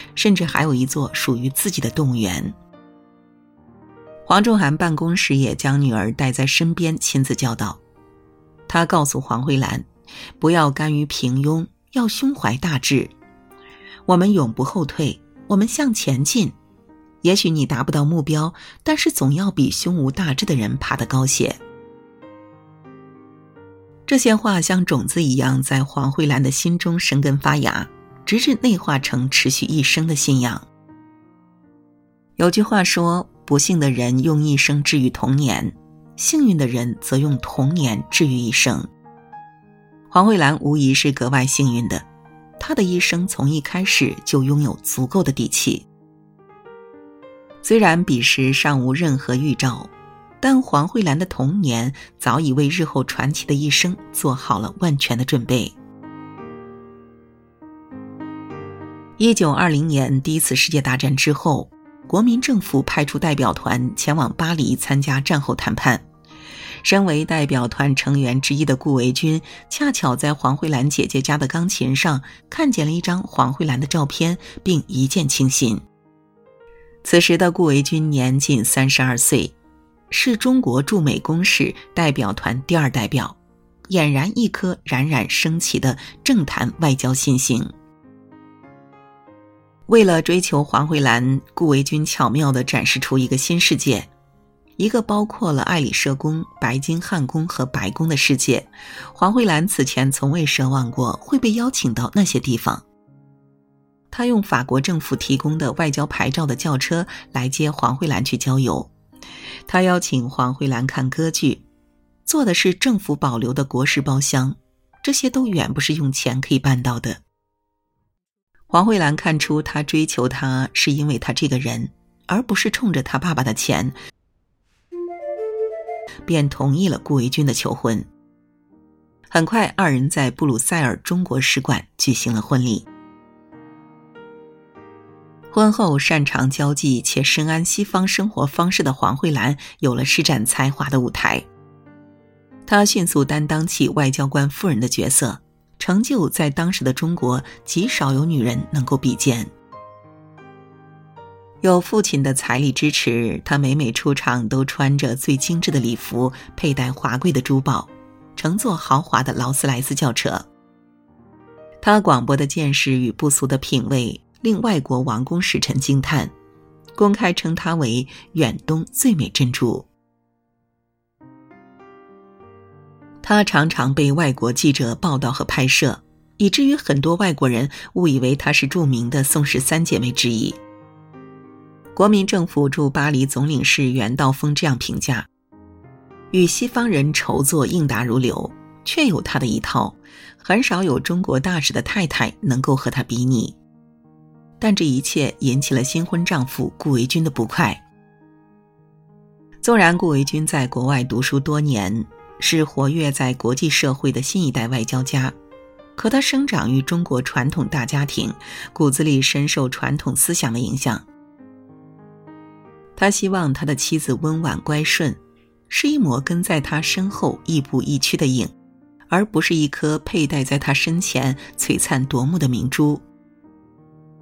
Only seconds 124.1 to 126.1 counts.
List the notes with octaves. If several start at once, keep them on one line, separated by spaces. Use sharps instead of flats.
F4
F5
D5
A4
A4
E5
F5